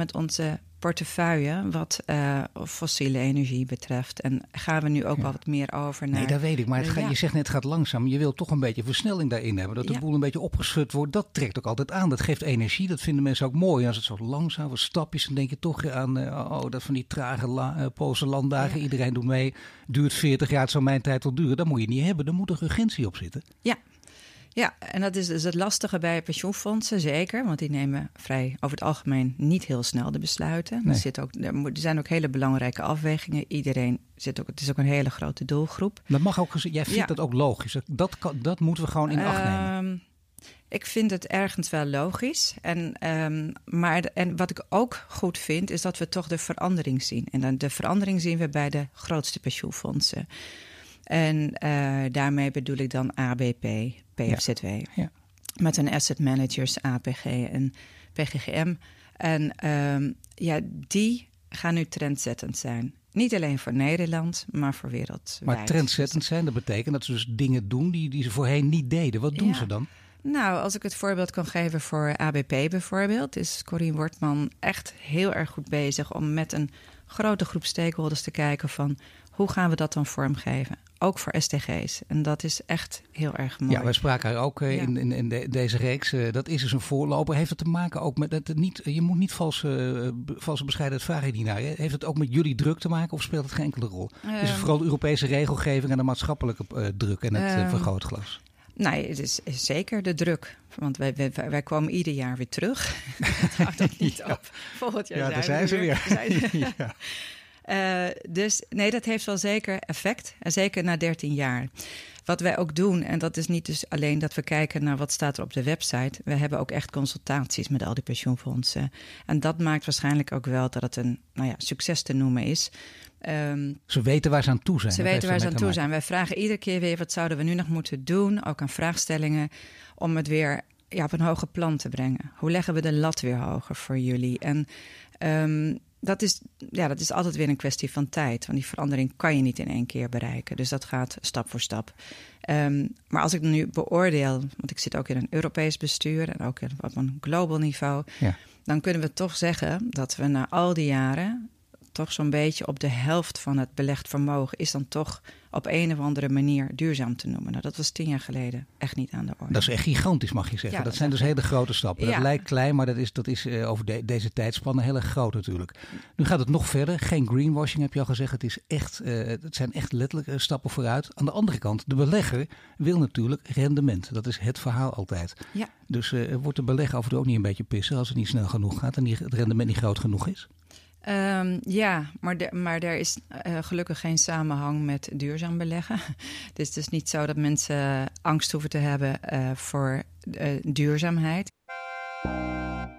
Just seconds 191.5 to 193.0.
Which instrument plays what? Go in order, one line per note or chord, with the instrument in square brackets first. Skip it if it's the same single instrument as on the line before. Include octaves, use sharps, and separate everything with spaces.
[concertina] C5 F5 G5
[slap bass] B1 [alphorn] D#4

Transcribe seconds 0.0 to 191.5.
met onze portefeuille wat uh, fossiele energie betreft. En gaan we nu ook wel wat meer over naar... Nee, dat weet ik. Maar het je zegt net het gaat langzaam. Je wilt toch een beetje versnelling daarin hebben. Dat de boel een beetje opgeschud wordt. Dat trekt ook altijd aan. Dat geeft energie. Dat vinden mensen ook mooi. als het zo langzaam wordt, stapjes, dan denk je toch aan... Uh, oh, dat van die trage la, uh, Poolse landdagen. Iedereen doet mee. Duurt 40 jaar, het zou mijn tijd wel duren. Dat moet je niet hebben. Er moet een urgentie op zitten. Ja, ja, en dat is dus het lastige bij pensioenfondsen, zeker. Want die nemen vrij over het algemeen niet heel snel de besluiten. Er, zit ook, er zijn ook hele belangrijke afwegingen. Iedereen zit ook, het is ook een hele grote doelgroep. Dat mag ook, jij vindt dat ook logisch. Dat, kan, dat moeten we gewoon in acht nemen. Um, ik vind het ergens wel logisch. En, um, maar, en wat ik ook goed vind, is dat we toch de verandering zien. En dan de verandering zien we bij de grootste pensioenfondsen. En uh, daarmee bedoel ik dan ABP, PFZW. Ja. Met een asset managers, APG en PGGM. En um, ja, die gaan nu trendzettend zijn. Niet alleen voor Nederland, maar voor wereldwijd. Maar trendzettend zijn, dat betekent dat ze dus dingen doen die, die ze voorheen niet deden. Wat doen ja. ze dan? Nou, als ik het voorbeeld kan geven voor ABP bijvoorbeeld, is Corine Wortman echt heel erg goed bezig om met een grote groep stakeholders te kijken van hoe gaan we dat dan vormgeven? Ook voor SDG's. En dat is echt heel erg mooi. Ja, wij spraken haar ook ja. in, in, in de, deze reeks. Uh, dat is dus een voorloper. Heeft het te maken ook met. Dat het niet, je moet niet valse, uh, valse bescheidenheid vragen hiernaar. Heeft het ook met jullie druk te maken of speelt het geen enkele rol? is het vooral de Europese regelgeving en de maatschappelijke druk en het vergrootglas? Nee, het is, zeker de druk. Want wij, wij, wij komen ieder jaar weer terug. dat houdt ook niet ja. op. Volgend jaar ja, zijn, zijn ze weer. weer. ja. Uh, dus nee, dat heeft wel zeker effect. En zeker na 13 jaar. Wat wij ook doen, en dat is niet dus alleen dat we kijken naar wat staat er op de website. We hebben ook echt consultaties met al die pensioenfondsen. En dat maakt waarschijnlijk ook wel dat het een nou ja, succes te noemen is. Um, ze weten waar ze aan toe zijn. Ze weten waar ze aan toe zijn. Wij vragen iedere keer weer wat zouden we nu nog moeten doen, ook aan vraagstellingen, om het weer ja, op een hoger plan te brengen. Hoe leggen we de lat weer hoger voor jullie? En um, dat is, ja, dat is altijd weer een kwestie van tijd. Want die verandering kan je niet in één keer bereiken. Dus dat gaat stap voor stap. Um, maar als ik nu beoordeel, want ik zit ook in een Europees bestuur en ook op een global niveau, ja. dan kunnen we toch zeggen dat we na al die jaren toch zo'n beetje op de helft van het belegd vermogen is dan toch op een of andere manier duurzaam te noemen. Nou, dat was tien jaar geleden echt niet aan de orde. Dat is echt gigantisch, mag je zeggen. Ja, dat, dat zijn dus hele grote stappen. Ja. Dat lijkt klein, maar dat is, dat is uh, over de, deze tijdspannen heel erg groot natuurlijk. Nu gaat het nog verder. Geen greenwashing heb je al gezegd. Het, is echt, uh, het zijn echt letterlijk uh, stappen vooruit. Aan de andere kant, de belegger wil natuurlijk rendement. Dat is het verhaal altijd. Ja. Dus wordt de belegger af en toe ook niet een beetje pissen als het niet snel genoeg gaat en die, het rendement niet groot genoeg is? Um, ja, maar, de, maar er is uh, gelukkig geen samenhang met duurzaam beleggen. Dus het is niet zo dat mensen angst hoeven te hebben uh, voor uh, duurzaamheid.